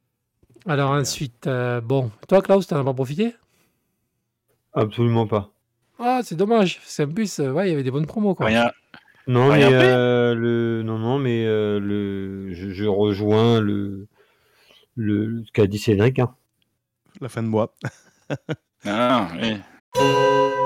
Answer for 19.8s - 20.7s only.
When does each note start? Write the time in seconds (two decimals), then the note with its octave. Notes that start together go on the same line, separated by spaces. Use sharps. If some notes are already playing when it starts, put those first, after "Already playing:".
19.95 C#3 B4 C5 B5